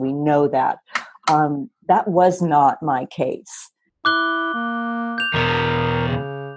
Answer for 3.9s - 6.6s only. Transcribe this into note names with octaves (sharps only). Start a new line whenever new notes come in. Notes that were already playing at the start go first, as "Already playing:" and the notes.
E4 D6 F#6 G7
A#3
G6 F7
E2 B2 A#4
C#3